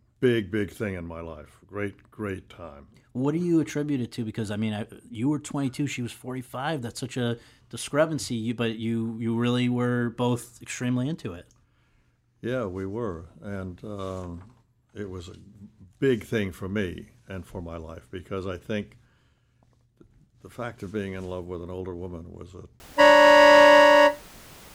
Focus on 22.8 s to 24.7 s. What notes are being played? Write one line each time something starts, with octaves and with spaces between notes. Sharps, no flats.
D4 C#5 A#5 B5